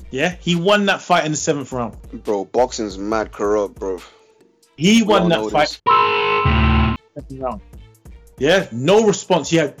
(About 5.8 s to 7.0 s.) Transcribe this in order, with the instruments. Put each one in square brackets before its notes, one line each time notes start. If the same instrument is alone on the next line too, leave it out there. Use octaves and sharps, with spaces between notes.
[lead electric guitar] G#4 A#4 [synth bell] B5 C6 E6
[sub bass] D2 [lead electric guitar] A2 C3